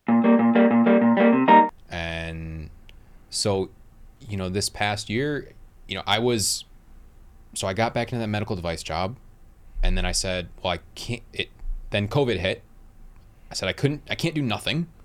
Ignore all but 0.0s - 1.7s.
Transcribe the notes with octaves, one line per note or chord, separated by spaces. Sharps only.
A#2
G3 A#3
A#2
G3 A#3
A#2
G3 A#3
A#2
G3 A#3
C3
G3 A#3 D#4 A#4